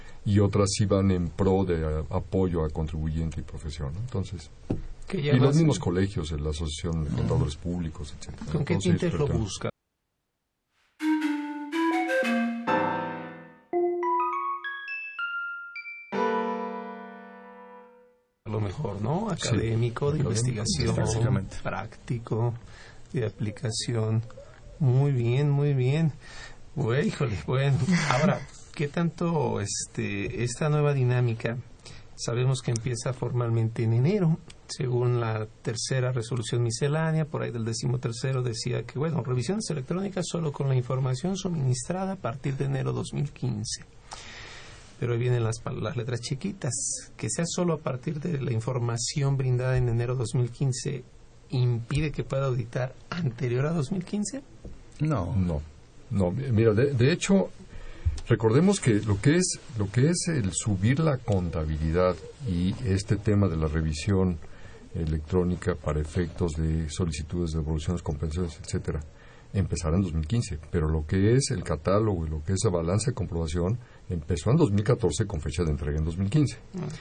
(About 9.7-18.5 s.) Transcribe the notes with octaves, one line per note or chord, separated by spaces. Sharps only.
D#4
D4
E4
F#5
C5
A#3
E2 G#2 G3 C5 A5 E6
F4
B5
D#6
C#6
G#6
E7
F6
D7
G3 A#3 A4 B4